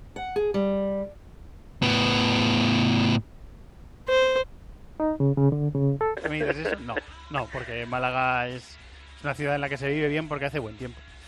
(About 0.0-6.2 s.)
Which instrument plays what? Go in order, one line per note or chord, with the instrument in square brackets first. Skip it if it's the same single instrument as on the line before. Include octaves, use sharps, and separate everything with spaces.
[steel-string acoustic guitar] F#5
G#4
G3
[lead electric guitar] A2 B3
[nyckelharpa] C5
[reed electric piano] D#4
C#3
C#3
D3
C#3
A4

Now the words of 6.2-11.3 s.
¿Que ¿Me dices eso? No, no, porque Málaga es, es una ciudad en la que se vive bien porque hace buen tiempo.